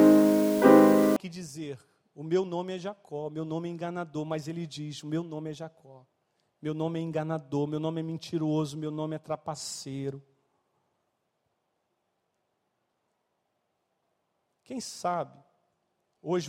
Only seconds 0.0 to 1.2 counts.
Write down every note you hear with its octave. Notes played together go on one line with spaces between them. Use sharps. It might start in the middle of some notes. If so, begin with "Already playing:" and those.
Already playing: D#3 G#3 C4 D#4
D#3 G#3 C4 G4 B4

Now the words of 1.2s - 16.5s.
que dizer: O meu nome é Jacó, meu nome é enganador, mas ele diz: O meu nome é Jacó. Meu nome é enganador, meu nome é mentiroso, meu nome é trapaceiro. Quem sabe, hoje